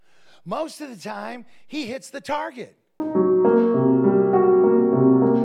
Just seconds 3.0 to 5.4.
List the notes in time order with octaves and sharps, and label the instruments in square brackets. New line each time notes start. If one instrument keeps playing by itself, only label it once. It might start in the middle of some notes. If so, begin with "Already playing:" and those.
Already playing: [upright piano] D#4
F#3
A#3
C3
G3
F#4
A#3
C3
A#3